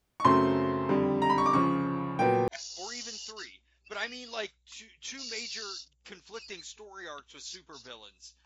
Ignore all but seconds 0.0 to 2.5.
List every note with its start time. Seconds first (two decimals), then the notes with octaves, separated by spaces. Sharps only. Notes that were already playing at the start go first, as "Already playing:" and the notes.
0.20 C#6
0.25 F#2 C#3 F#3 A3 C4 C6
0.89 F2 D3 G3
1.22 A#5
1.30 B5
1.38 C#6
1.46 D6
1.53 C#2 C#3 F3 C#6
2.19 A#2 F#3 B3 G5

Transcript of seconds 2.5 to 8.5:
or even three. But I mean, like two two major conflicting story arcs with supervillains.